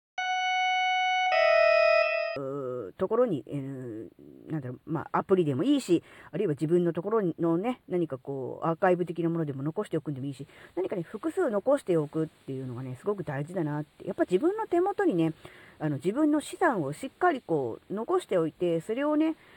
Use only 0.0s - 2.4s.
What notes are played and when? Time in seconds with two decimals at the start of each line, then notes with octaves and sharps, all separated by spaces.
0.18 F#5
1.32 D#5 E5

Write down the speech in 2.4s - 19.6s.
ところに、えー、なんだろう、まあ、アプリでもいいし、あるいは自分のところのね、何かこう、アーカイブ的なものでも残しておくんでもいいし、何かね、複数残しておくっていうのがね、すごく大事だなって。やっぱ自分の手元にね、あの、自分の資産をしっかりこう、残しておいて、それをね、